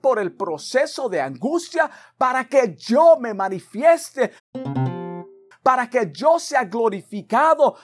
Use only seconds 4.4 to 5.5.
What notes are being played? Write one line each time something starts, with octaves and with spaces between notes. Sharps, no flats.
C4
C#3
C3
F3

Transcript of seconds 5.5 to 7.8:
para que yo sea glorificado,